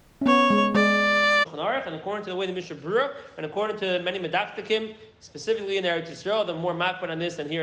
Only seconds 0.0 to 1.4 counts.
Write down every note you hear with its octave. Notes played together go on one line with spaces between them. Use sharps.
C#4
B3 C#5
G#3
G#3 D5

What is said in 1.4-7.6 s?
Shulchan Aruch and according to the way the Mishnah Berurah and according to many medaktikim, specifically in Eretz Yisrael, the more makbid on this than here